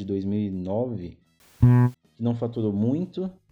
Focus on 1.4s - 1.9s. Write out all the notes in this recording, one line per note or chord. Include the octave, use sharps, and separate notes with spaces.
B2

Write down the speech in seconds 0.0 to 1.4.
2009,